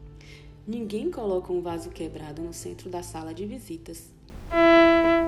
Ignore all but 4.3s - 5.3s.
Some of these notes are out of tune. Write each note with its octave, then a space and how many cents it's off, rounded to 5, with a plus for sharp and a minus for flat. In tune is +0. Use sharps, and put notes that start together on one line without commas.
E4 +20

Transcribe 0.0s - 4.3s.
Ninguém coloca um vaso quebrado no centro da sala de visitas,